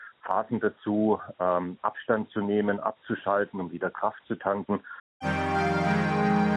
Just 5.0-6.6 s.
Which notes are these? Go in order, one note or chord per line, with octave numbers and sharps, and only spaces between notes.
F2 D#3 G3 G5
F5
F2 D#3 G#3 G5